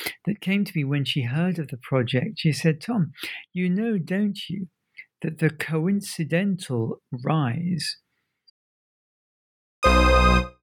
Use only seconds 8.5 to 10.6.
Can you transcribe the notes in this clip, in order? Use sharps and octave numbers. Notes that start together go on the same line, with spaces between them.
B1 C5 D#6